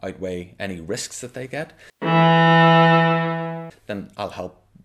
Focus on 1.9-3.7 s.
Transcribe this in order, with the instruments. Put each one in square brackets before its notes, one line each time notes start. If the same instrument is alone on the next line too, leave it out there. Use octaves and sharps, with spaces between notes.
[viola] E3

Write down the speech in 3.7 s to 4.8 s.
then I'll help